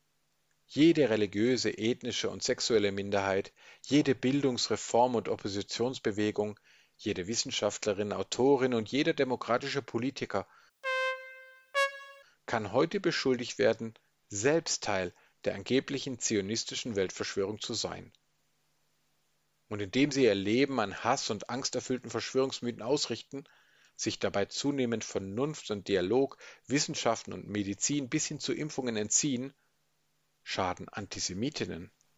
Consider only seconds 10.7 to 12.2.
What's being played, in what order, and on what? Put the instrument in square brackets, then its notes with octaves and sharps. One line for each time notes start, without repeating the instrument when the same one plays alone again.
[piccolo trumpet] C5
C#5